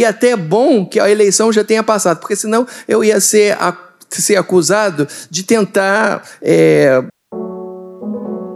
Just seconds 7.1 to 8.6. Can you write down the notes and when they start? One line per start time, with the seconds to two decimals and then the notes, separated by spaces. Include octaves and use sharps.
7.32 F#3 A3
8.01 G#3 B3
8.14 B3
8.25 F#3 A3